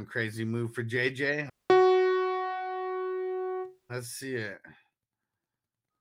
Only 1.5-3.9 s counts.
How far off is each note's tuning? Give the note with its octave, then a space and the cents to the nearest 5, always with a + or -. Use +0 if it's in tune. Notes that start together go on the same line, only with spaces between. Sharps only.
F#4 +5